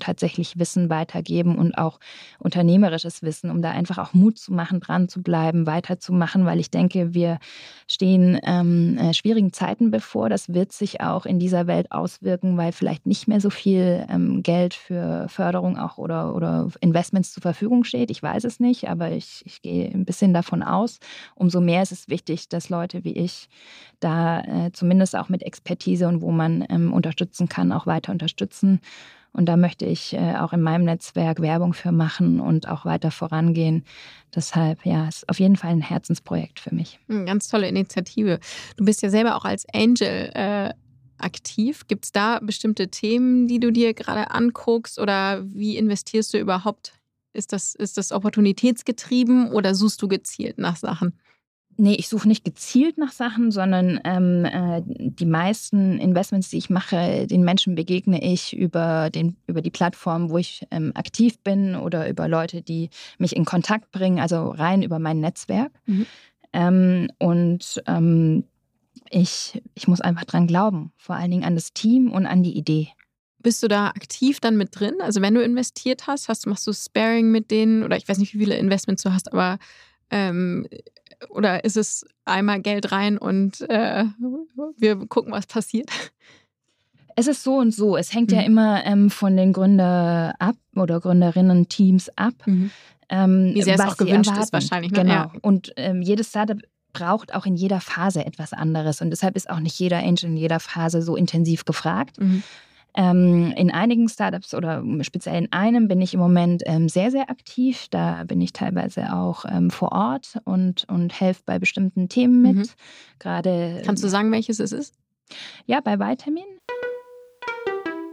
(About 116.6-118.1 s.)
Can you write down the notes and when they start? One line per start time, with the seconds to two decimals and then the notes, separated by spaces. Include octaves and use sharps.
116.69 B4
116.83 B4
117.42 B4
117.48 A#4
117.67 G4
117.86 E4